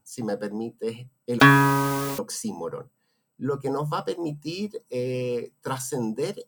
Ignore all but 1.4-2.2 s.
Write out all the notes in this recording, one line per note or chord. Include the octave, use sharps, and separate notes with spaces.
C#3